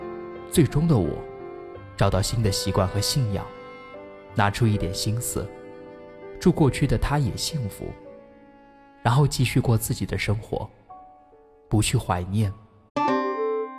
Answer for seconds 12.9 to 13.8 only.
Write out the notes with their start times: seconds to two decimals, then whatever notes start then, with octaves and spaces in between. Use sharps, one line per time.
12.96 D4
13.03 E4
13.08 C4 G4
13.22 G4
13.36 A4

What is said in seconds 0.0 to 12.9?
最终的我，找到新的习惯和信仰，拿出一点心思。祝过去的他也幸福，然后继续过自己的生活，不去怀念，